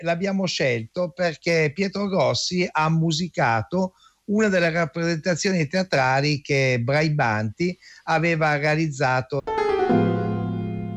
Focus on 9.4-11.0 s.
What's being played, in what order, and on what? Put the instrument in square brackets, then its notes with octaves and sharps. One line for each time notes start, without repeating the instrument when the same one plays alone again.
[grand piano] A4
G#4
G4
F#4
[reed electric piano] A2 F3 G#3 B3 [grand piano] F4